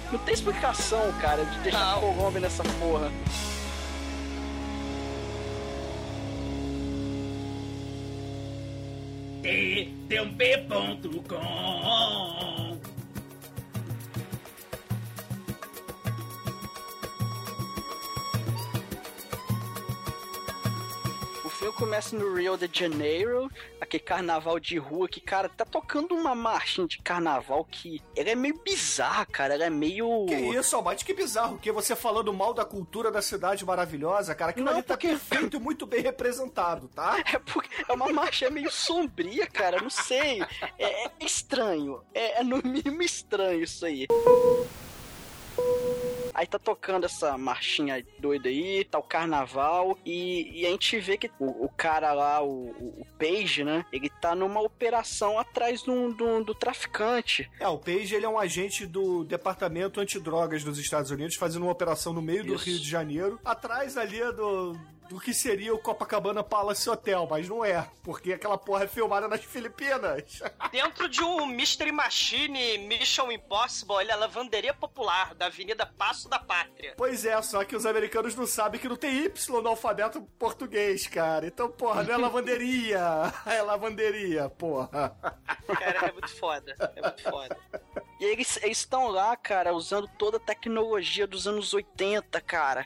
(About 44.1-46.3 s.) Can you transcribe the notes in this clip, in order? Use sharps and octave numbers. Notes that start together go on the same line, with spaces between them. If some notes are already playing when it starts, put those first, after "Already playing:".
Already playing: A#4
B4
B4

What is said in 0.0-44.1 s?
Não tem explicação, cara, de deixar. Colômbia nessa porra. tdump.com começa no Rio de Janeiro, aquele carnaval de rua que, cara, tá tocando uma marchinha de carnaval que ela é meio bizarra, cara. Ela é meio. Que isso, Almighty, que bizarro. Que você falando mal da cultura da cidade maravilhosa, cara, aquilo Não, ali tá porque- perfeito e muito bem representado, tá? É porque é uma marcha meio sombria, cara. Não sei. É, é estranho. É, é no mínimo estranho isso aí.